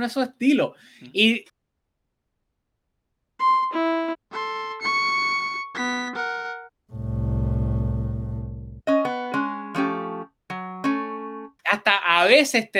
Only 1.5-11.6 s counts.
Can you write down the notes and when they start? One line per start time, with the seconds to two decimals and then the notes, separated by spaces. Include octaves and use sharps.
3.40 C6
3.73 E4
4.31 A4 C6
4.82 C#6 C#7
5.75 B3 B6
6.15 A#4 F#5
6.92 C2 A2
8.87 C#4 D#5
9.05 B3
9.34 G#3 C#4
9.74 F3 A3 C#4 G4
10.50 F#3
10.84 A3 C#4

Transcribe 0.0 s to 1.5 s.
es su estilo. Y